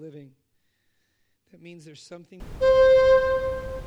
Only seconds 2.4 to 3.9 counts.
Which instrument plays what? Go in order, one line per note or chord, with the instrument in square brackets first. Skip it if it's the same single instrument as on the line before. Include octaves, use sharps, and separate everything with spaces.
[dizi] C5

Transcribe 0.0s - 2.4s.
living, that means there's something